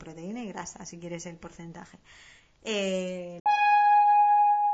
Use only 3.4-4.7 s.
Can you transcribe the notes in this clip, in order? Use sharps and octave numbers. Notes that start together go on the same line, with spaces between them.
G#5